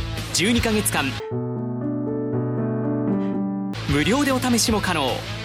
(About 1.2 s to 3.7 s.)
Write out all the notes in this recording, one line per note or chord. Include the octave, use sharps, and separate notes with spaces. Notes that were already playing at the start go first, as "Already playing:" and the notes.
Already playing: A4
B2
A3
D4
A4
B2
A3
D4
G3
G3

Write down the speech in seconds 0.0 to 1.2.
12ヶ月間